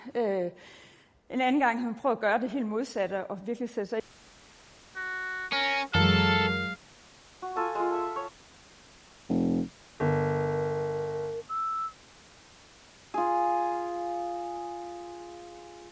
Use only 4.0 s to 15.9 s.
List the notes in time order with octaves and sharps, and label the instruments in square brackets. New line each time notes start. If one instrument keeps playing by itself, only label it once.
[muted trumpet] F#4
[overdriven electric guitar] C#4 [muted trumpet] A#4
[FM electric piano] F#2 E3 A#4 [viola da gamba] F#3 G#3 [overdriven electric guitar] A4 [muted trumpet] F5
[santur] F#4
F4 A4 G#5
G#3 F4
A4 E5
C#5
[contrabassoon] F1
[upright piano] G1 [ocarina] A#4
[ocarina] E6
[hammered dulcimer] F4 G#4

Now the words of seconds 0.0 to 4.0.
Øh, en anden gang har man prøvet at gøre det helt modsatte, og virkelig sætte sig